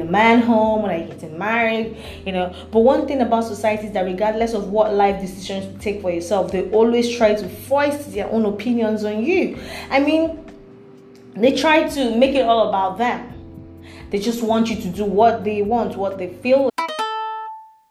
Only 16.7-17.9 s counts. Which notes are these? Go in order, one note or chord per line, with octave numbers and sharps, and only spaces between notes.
E4
D#5
A4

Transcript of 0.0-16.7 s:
man home? When are you getting married? You know. But one thing about society is that regardless of what life decisions you take for yourself, they always try to force their own opinions on you. I mean, they try to make it all about them. They just want you to do what they want, what they feel